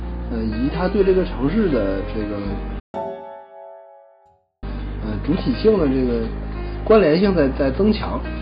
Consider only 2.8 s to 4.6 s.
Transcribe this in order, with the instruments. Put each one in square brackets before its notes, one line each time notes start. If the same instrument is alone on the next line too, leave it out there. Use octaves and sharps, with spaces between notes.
[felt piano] G4 C#5 E5 F#5 G#5 A5